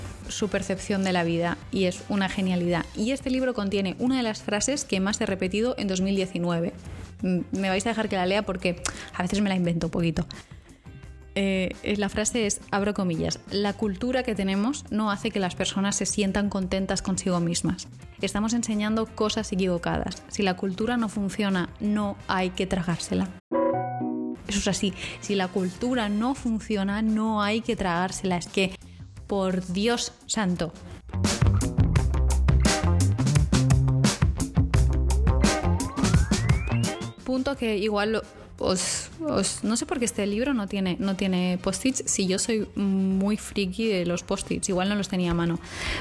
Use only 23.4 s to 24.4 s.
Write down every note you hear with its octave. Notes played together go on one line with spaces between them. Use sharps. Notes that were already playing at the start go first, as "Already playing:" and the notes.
B3 E4 F#4 C5 C#5 B5
B2 F#5
B3 D#4 F#4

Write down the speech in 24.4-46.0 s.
Eso es así. Si la cultura no funciona, no hay que tragársela. Es que, por Dios santo, punto que igual os, no sé por qué este libro no tiene, no tiene post-its, si yo soy muy friki de los post-its, igual no los tenía a mano.